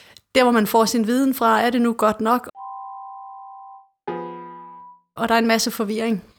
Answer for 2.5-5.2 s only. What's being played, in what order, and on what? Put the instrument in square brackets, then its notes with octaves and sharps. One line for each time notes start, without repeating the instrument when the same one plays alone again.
[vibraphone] G5 B5 C6
[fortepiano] F3 B3 G#4 [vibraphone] B5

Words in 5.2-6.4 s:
Og der er en masse forvirring.